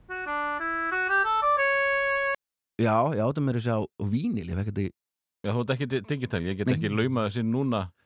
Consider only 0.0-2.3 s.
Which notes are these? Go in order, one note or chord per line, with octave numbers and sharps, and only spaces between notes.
F#4
D4
E4
F#4
G4
A4
D5
C#5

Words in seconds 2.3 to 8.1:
Já, já, þetta með þessi á vínil, ég fekk þetta í Já, þú ert ekki di- digital, ég get Nei. ekki laumað þessi núna.